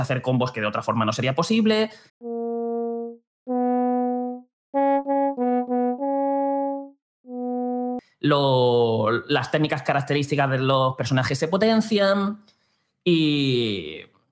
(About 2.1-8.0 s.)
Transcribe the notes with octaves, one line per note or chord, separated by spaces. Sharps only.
A#3
B3
C#4
C#4
B3
B3
C#4
B3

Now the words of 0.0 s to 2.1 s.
hacer combos que de otra forma no sería posible.